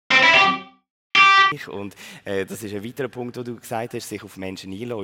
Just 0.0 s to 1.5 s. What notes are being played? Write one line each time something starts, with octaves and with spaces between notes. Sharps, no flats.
C4
E4
G4
G4